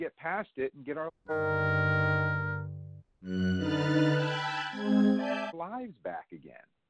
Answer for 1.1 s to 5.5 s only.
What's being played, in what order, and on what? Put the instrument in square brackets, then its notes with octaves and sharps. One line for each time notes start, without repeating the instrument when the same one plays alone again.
[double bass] G2 D3 [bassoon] D#3 [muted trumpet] A#4
[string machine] F#2 F#6
D3 D#4 B4 F6 F#6 A6
G5 A5 B5 E6 F#6 G#6
G#3 C4 G#6
D5 E5 G#5 A5 G6